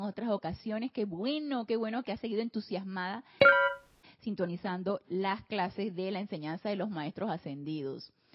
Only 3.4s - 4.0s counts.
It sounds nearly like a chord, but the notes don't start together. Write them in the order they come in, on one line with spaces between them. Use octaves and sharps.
C#5 F6 G6 B5